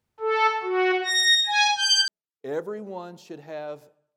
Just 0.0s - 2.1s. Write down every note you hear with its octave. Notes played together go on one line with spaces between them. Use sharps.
A4
F#4
A#6
G#5
G6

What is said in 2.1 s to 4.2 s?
everyone should have